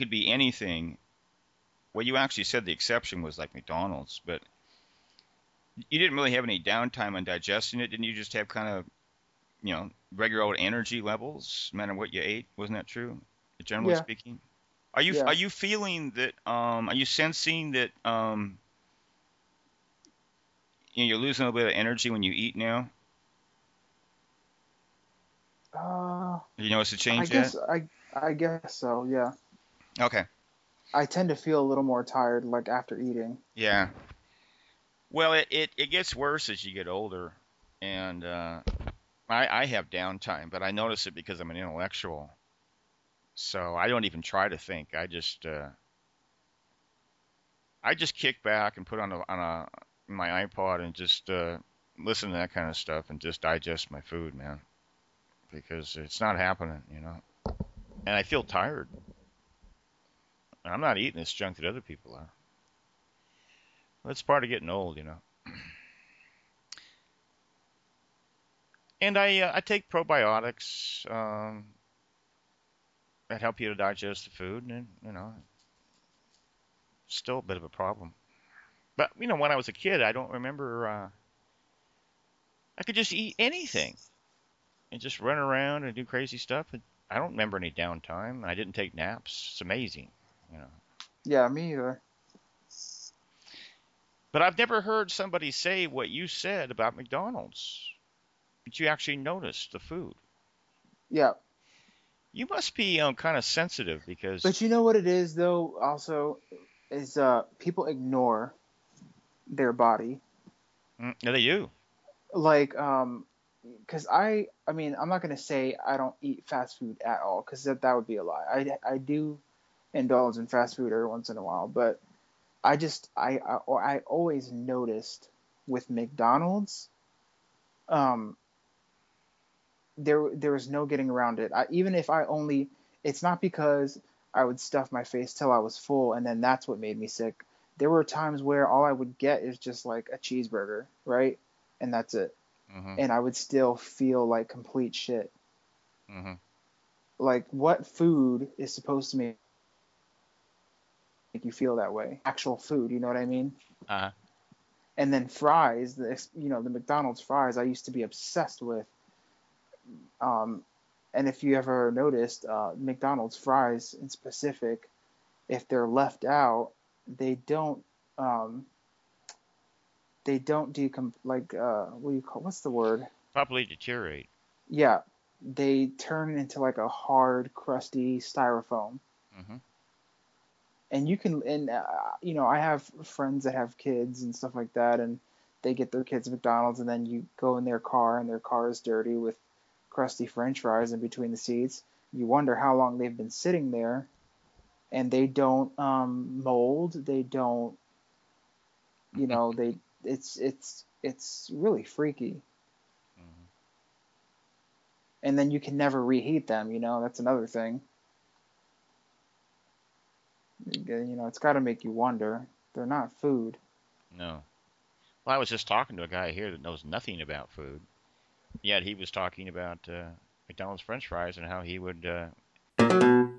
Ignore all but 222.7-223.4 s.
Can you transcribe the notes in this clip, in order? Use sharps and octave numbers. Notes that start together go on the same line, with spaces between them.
A#2
F#3
B2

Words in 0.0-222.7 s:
could be anything? Well, you actually said the exception was like McDonald's, but you didn't really have any downtime on digesting it. Didn't you just have kind of, you know, regular old energy levels, no matter what you ate? Wasn't that true? Generally Yeah, speaking, are you yeah. are you feeling that? Um, are you sensing that? Um, you know, you're losing a little bit of energy when you eat now. Uh, you notice a change yet? guess I I guess so. Yeah. Okay. I tend to feel a little more tired like after eating. Yeah. Well, it, it, it gets worse as you get older, and uh, I I have downtime, but I notice it because I'm an intellectual, so I don't even try to think. I just uh, I just kick back and put on a on a my iPod and just uh, listen to that kind of stuff and just digest my food, man, because it's not happening, you know. And I feel tired. And I'm not eating this junk that other people are. That's part of getting old, you know. And I uh, I take probiotics um, that help you to digest the food, and you know, still a bit of a problem. But you know, when I was a kid, I don't remember. Uh, I could just eat anything and just run around and do crazy stuff. And I don't remember any downtime. I didn't take naps. It's amazing, you know. Yeah, me either. But I've never heard somebody say what you said about McDonald's. That you actually noticed the food. Yeah. You must be um, kind of sensitive because But you know what it is though also is uh people ignore their body. mm, yeah, they do. Like um cuz I I mean, I'm not going to say I don't eat fast food at all cuz that that would be a lie. I I do indulge in fast food every once in a while, but I just I I, I always noticed with McDonald's um there there was no getting around it. I, even if I only, it's not because I would stuff my face till I was full, and then that's what made me sick. There were times where all I would get is just like a cheeseburger, right, and that's it, hmm and I would still feel like complete shit. hmm Like what food is supposed to make you feel that way? Actual food, you know what I mean? Uh-huh. And then fries, the you know the McDonald's fries, I used to be obsessed with. Um, and if you ever noticed, uh, McDonald's fries in specific, if they're left out, they don't um, they don't decom like uh, what do you call what's the word? Probably deteriorate. Yeah, they turn into like a hard, crusty styrofoam. hmm And you can and uh, you know I have friends that have kids and stuff like that, and they get their kids McDonald's, and then you go in their car, and their car is dirty with crusty French fries in between the seats. You wonder how long they've been sitting there, and they don't um, mold. They don't you know they it's it's it's really freaky hmm and then you can never reheat them you know that's another thing you know it's got to make you wonder they're not food No. Well, I was just talking to a guy here that knows nothing about food. Yet he was talking about uh, McDonald's French fries and how he would uh,